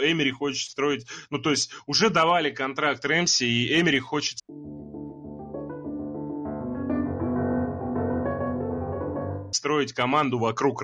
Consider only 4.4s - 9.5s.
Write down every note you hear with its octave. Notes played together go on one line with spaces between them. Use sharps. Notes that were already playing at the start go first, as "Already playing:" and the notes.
D3
D2
D2
D3
D3
D2
D2 G4
D3 C#5
D3 B4
D2 D4
D2
D3
D3
D2
B2
F#1 C#4
E2 D4
F#1
B2 E4
F#1
E2
F#1
B2 G4
F#1 A4
E2 B4
F#1 C#5
B2 C#5
F#1 A4
E2
G4
F#1
C#5
D3 B4
G1 C#5
B4